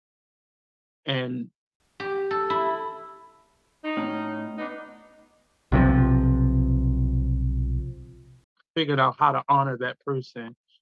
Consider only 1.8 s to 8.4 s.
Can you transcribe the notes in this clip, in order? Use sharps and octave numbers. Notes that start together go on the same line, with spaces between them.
G4
A4
E4
D#4
A2 C#4
B3 D4 D#4
B1 C3 D#3 F3